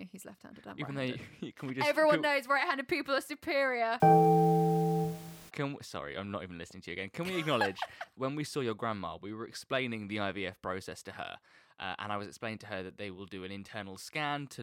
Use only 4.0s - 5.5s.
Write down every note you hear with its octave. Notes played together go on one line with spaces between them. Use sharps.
E3 A4 D#5 G5